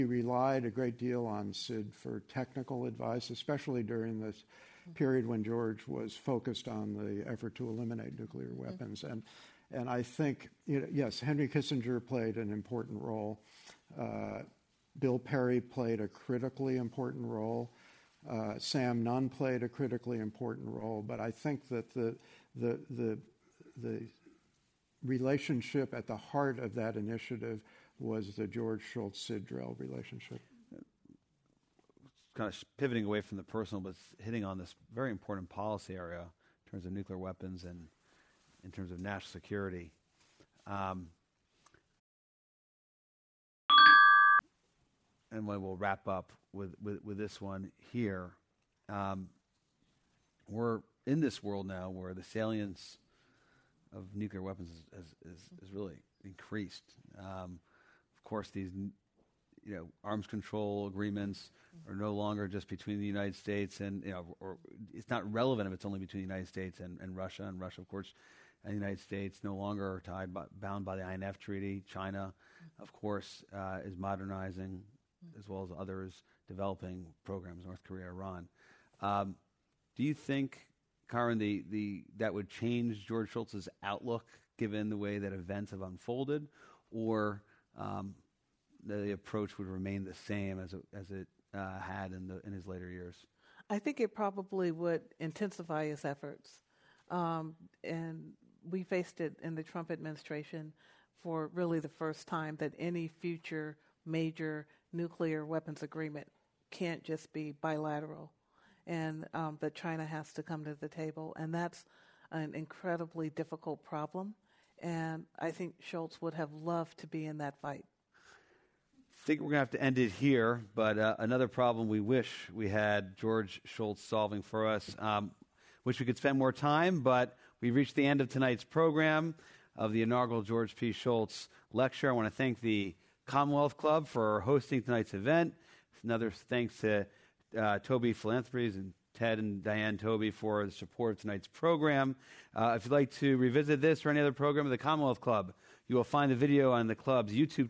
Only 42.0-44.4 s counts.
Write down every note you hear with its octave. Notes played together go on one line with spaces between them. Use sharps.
D6
G6
G#6